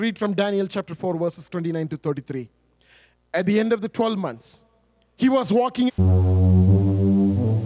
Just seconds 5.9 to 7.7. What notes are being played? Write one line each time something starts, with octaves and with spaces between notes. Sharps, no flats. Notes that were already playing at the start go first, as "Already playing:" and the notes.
F#2
G2
B2
A2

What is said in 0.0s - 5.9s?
read from Daniel chapter 4, verses 29 to 33. At the end of the 12 months, he was walking